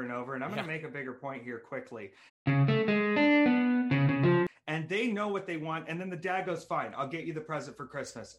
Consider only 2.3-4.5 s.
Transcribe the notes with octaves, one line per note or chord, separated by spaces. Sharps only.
C#3
A3
G#3
D4
B3
C#3
C#3
F3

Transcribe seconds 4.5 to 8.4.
And they know what they want. And then the dad goes, Fine, I'll get you the present for Christmas.